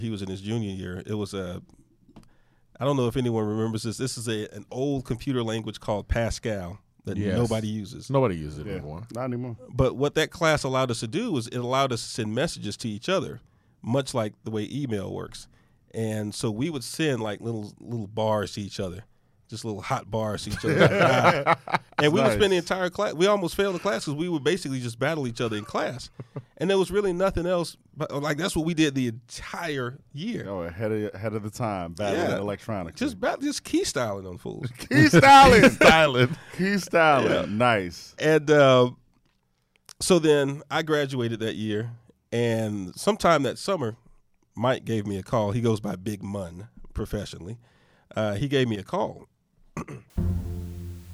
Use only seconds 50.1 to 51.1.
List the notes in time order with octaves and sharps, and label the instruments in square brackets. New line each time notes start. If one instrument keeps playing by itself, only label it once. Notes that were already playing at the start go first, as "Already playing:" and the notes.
[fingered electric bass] F2